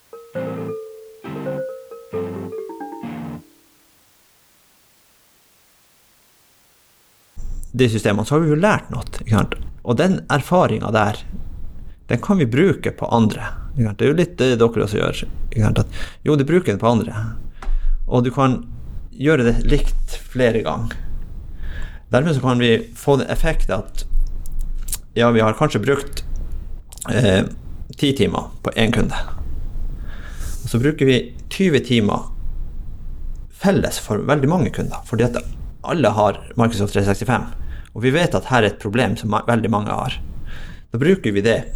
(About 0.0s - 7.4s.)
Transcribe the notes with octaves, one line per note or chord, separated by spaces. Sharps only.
A#4
A2 E3 G3 C4 C5
A#4
A4
A4
D3 G3 C4 E4 G4
A#4
C5
C5
A#4
A#4
G2 F3 C4 A4
G4
A4
G4
E4
D4
E4
E2 D3 F3 A#3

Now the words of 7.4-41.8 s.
de systemene, så har vi jo lært noe. Og den erfaringa der, den kan vi bruke på andre. Det er jo litt det dere også gjør. Jo, du bruker den på andre. Og du kan gjøre det likt flere ganger. Dermed så kan vi få den effekt at ja, vi har kanskje brukt eh, ti timer på én kunde. Og så bruker vi 20 timer felles for veldig mange kunder, fordi at alle har Microsoft 365. Og vi vet at her er et problem som veldig mange har. Da bruker vi det